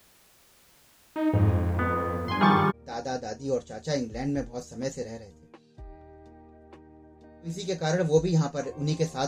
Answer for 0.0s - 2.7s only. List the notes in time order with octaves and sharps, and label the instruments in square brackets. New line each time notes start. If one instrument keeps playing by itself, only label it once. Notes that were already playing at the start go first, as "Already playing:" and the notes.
[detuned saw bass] D#4
[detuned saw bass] F2 [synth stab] G#2
[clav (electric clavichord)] B3
[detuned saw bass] G2 [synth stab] G#5 C6
[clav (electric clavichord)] D#3 F3 G3 [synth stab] G#4 C#6 A6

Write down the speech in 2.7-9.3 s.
दादा, दादी और चाचा इंग्लैंड में बहुत समय से रह रहे थे। इसी के कारण वो भी यहाँ पर उन्हीं के साथ